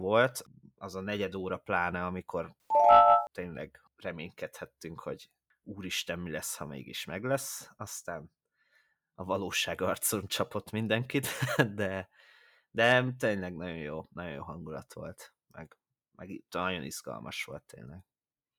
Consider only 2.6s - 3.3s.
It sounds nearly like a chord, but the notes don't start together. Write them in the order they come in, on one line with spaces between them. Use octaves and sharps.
A5 D5 F5 G#5 E6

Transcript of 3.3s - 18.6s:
tényleg reménykedhettünk, hogy úristen, mi lesz, ha mégis meg lesz. Aztán a valóság arcon csapott mindenkit, de, de tényleg nagyon jó, nagyon jó hangulat volt, meg, meg nagyon izgalmas volt tényleg.